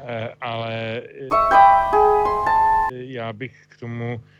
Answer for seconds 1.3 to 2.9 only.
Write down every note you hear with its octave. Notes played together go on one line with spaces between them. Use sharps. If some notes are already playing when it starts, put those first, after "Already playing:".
E5 C#6 D#6
G5 B5 D6 D#6
G#4
C6
A5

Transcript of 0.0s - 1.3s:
E, ale eh,